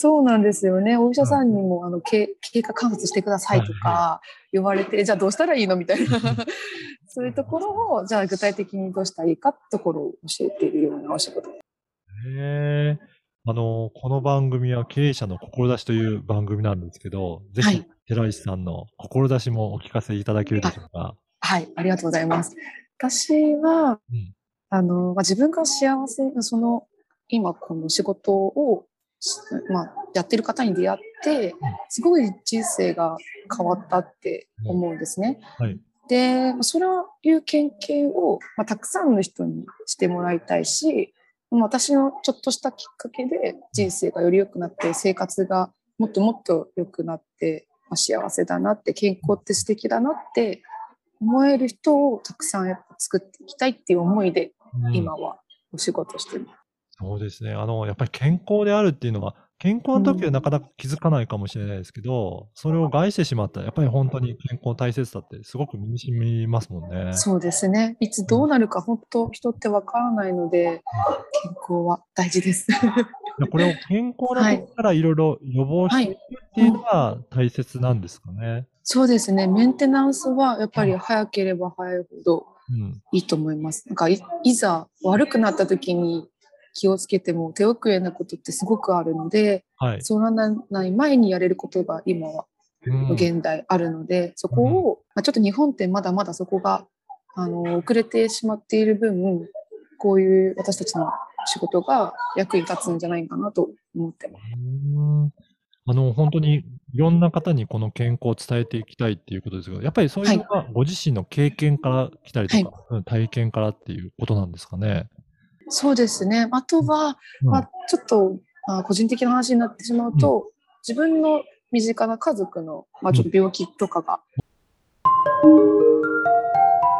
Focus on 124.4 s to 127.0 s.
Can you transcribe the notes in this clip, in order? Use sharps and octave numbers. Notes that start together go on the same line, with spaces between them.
C6
D5
D#4
G#4
A#4
F6
F5
G5
B5